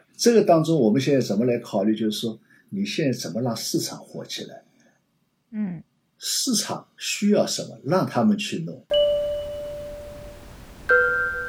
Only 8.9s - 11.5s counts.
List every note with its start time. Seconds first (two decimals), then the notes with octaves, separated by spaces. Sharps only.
8.91 D5 F#7
10.89 B4 F6 G6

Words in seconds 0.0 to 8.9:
这个当中，我们现在怎么来考虑？就是说，你现在怎么让市场活起来？嗯，市场需要什么，让他们去弄。